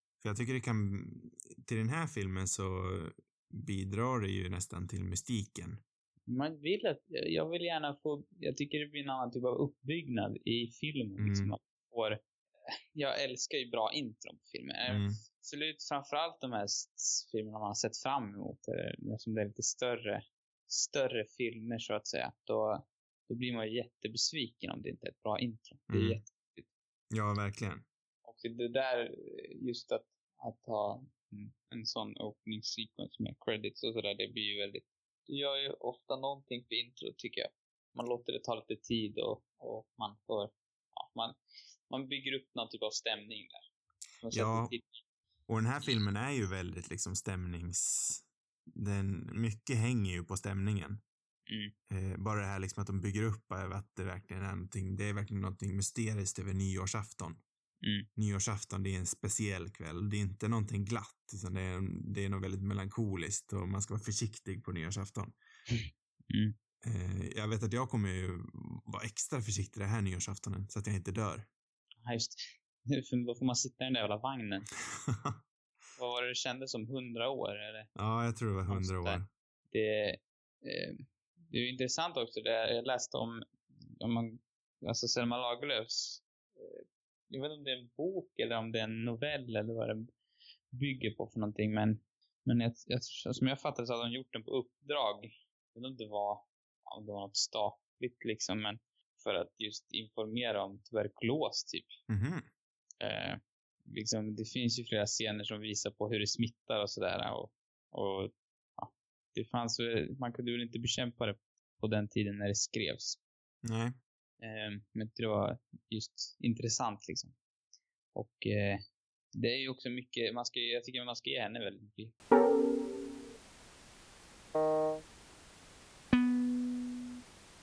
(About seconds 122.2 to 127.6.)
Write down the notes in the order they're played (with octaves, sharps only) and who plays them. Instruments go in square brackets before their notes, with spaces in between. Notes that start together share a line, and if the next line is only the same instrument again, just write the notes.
[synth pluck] B3 C#4 G4 A4 A#4
[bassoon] D#3
[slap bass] B3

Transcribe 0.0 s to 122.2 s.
För jag tycker det kan, till den här filmen så bidrar det ju nästan till mystiken. man vill att, jag vill gärna få, jag tycker det blir en annan typ av uppbyggnad i filmen. Mm. Liksom, man får, jag älskar ju bra intron på filmer. Mm. Absolut, framförallt de här filmerna man har sett fram emot, eh, eftersom det är lite större, större filmer så att säga. Då, då blir man jättebesviken om det inte är ett bra intro. Det är Mm. jätte, Ja, verkligen. och det där, just att, att ha mm, en sån opening sequence med credits och sådär, det blir ju väldigt, det gör ju ofta någonting för intro tycker jag. Man låter det ta lite tid och, och man får, ja, man, man bygger upp någon typ av stämning där. Ja. Och den här filmen är ju väldigt liksom stämnings... Den, mycket hänger ju på stämningen. Mm. Eh, bara det här liksom att de bygger upp över att det verkligen är någonting, det är verkligen någonting mysteriskt över nyårsafton. Mm. Nyårsafton, det är en speciell kväll. Det är inte någonting glatt, utan det är, det är något väldigt melankoliskt och man ska vara försiktig på nyårsafton. Mm. Eh, jag vet att jag kommer ju vara extra försiktig det här nyårsaftonen, så att jag inte dör. Ja, just. För Då får man sitta i den där jävla vagnen. Vad var det du kände som? Hundra år eller? ja, jag tror det var hundra år. Det, eh, det är ju intressant också. Det jag läste om, om man, alltså Selma Lagerlöfs, eh, jag vet inte om det är en bok eller om det är en novell eller vad det bygger på för någonting. Men, men jag, jag, som jag fattade så hade de gjort den på uppdrag. Jag vet inte om det var, om det var något statligt liksom, men för att just informera om tuberkulos typ. Mhm. Eh, liksom, det finns ju flera scener som visar på hur det smittar och sådär. Och, och ja, det fanns man kunde väl inte bekämpa det på den tiden när det skrevs. Nej. Eh, men det var just intressant liksom. Och eh, det är ju också mycket, man ska, jag tycker man ska ge henne väldigt mycket